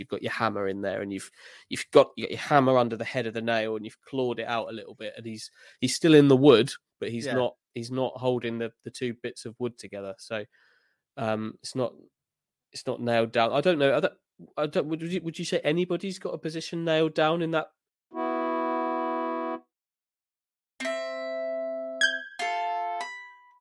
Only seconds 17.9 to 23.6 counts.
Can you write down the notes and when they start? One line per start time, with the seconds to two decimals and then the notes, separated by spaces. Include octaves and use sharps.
18.13 B3 E4 F#4
20.80 C4 E5
22.01 G6 G#6
22.39 F4 A4
23.01 B5